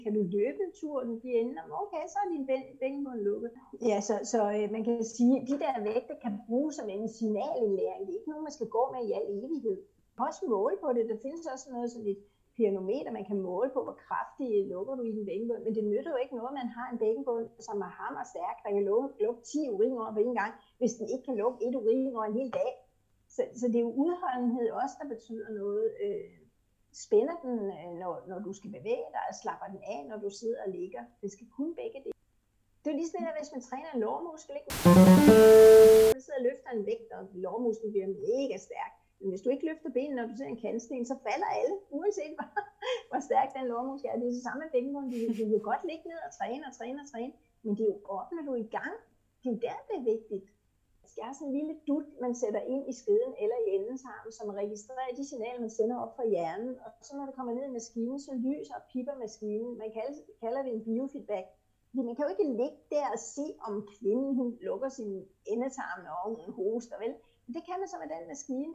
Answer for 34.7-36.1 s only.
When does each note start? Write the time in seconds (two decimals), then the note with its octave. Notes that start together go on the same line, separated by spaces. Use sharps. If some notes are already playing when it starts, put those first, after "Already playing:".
34.85 F3
34.96 F#3
35.06 F#3
35.17 D4
35.27 A3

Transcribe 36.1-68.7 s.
man sidder og løfter en vægt, og lårmusklen bliver mega stærk. Men hvis du ikke løfter benene, når du ser en kantsten, så falder alle, uanset hvor, hvor stærk den lårmuskel er. Det er det samme med bækkenbunden. Du, du vil godt ligge ned og træne og træne og træne, men det er jo op, når du er i gang. Det er jo der, det er vigtigt. Det er sådan en lille dut, man sætter ind i skeden eller i endetarmen, som registrerer de signaler, man sender op fra hjernen. Og så når det kommer ned i maskinen, så lyser og pipper maskinen. Man kalder, kalder det en biofeedback. Fordi man kan jo ikke ligge der og se, om kvinden hun lukker sin endetarm, når hun hoster, vel? Men det kan man så med den maskine.